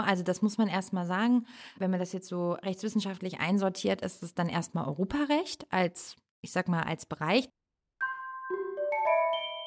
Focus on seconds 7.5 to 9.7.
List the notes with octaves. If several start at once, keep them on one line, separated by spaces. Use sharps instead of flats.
C6 G6
F#4 G4
D5
A5 C#7
D#5 E5 B5 C#7 D7
G7